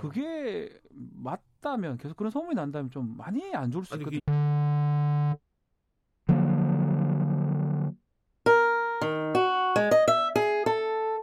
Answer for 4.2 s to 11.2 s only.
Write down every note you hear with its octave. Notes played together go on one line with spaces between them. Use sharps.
D3
D3 F3 F#3 A#3
A#4
D#3
F#4
G#3
D#5
E5
G#4
A4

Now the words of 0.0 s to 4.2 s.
그게 맞 했다면 계속 그런 소문이 난다면 좀 많이 안 좋을 수 아니, 있거든요.